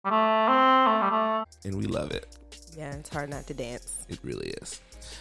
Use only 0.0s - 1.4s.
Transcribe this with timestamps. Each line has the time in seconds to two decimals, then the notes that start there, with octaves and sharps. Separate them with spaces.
0.05 G3
0.10 A3
0.48 C4
0.87 A3
1.01 G3
1.11 A3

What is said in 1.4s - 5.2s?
and we love it. Yeah, it's hard not to dance. It really is.